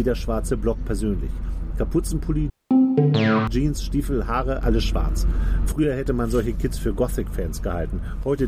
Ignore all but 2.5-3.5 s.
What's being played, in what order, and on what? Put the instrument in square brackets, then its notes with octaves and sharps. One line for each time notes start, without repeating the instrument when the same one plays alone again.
[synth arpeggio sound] C4
D3
[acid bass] A2